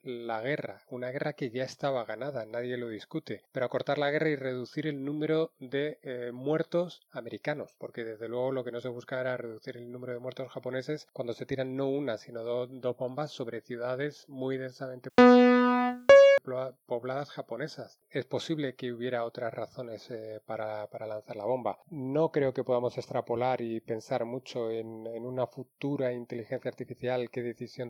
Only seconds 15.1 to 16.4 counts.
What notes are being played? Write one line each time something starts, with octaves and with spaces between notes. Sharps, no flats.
B3
C#5